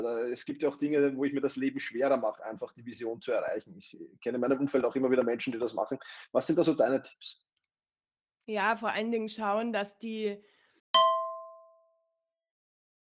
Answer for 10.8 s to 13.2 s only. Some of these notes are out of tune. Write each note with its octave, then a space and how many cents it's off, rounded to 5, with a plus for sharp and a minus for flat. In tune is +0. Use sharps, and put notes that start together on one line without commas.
E5 +0 C6 +0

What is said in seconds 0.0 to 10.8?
Oder es gibt ja auch Dinge, wo ich mir das Leben schwerer mache, einfach die Vision zu erreichen. Ich kenne in meinem Umfeld auch immer wieder Menschen, die das machen. Was sind da so deine Tipps? Ja, vor allen Dingen schauen, dass die,